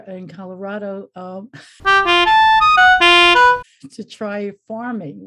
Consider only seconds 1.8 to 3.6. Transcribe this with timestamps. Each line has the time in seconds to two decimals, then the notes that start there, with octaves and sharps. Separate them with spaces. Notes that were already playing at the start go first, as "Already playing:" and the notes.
1.86 G4
2.06 F4
2.26 A5
2.61 D#6
2.77 F#5
3.01 F4
3.35 B4